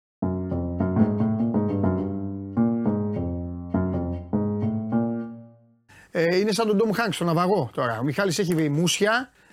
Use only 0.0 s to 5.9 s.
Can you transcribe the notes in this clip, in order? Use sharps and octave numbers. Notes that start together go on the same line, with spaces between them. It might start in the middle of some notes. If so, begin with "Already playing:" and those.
F#2
F2
F#2
A2
G#2
A2
A#2
G#2
G2
F#2
G2
A#2
G#2
F2
F#2
F2
G#2
A2
A#2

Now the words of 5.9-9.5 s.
Ε, είναι σαν τον Ντόμ Χάνκ στον ναυαγό τώρα. Ο Μιχάλης έχει μουσια,